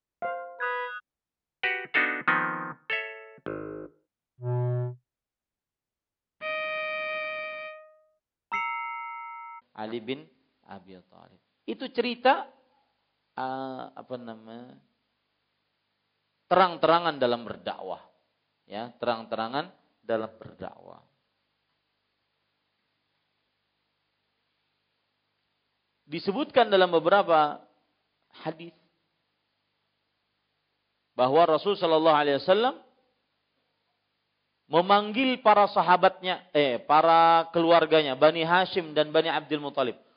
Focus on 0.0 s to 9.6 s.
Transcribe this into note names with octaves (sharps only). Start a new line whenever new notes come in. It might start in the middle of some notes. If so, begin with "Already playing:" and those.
C5 F5
B4 D#6 F#6 G#6
F#4 G4 B4 F#5
B3 D4 D#4 F#4 A4 F5
D#3 F3 B3 C4 D#4
A4 C#5 E5
G#1
B2
D#5 D7
A#5 E6 C7 C#7 F7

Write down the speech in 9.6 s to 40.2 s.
Ali bin Abi Thalib. Itu cerita uh, apa nama terang-terangan dalam berdakwah ya terang-terangan dalam berdakwah. Disebutkan dalam beberapa hadis bahwa Rasul Wasallam memanggil para sahabatnya, eh para keluarganya, Bani Hashim dan Bani Abdul Muthalib